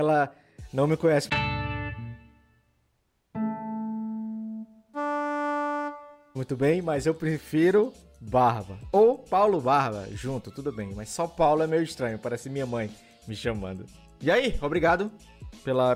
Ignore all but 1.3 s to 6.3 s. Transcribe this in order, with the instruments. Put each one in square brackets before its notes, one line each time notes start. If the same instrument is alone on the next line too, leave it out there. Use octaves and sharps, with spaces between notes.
[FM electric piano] C#2 G2 A#2 [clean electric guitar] D4 A4
[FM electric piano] A#2
[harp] A3
[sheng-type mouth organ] D4